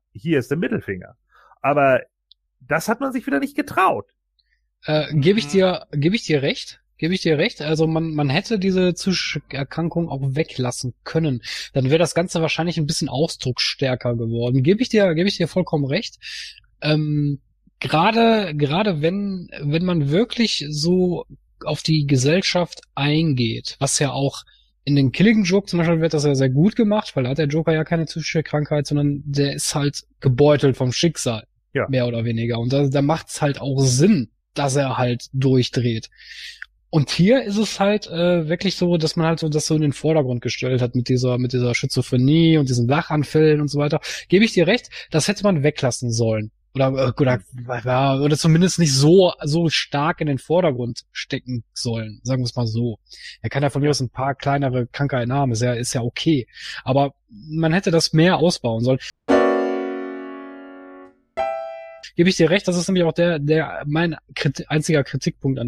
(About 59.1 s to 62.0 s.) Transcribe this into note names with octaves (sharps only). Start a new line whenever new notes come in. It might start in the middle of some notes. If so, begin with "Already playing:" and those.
A#3 C#4 F#4 B4 D5 E5
E5 G5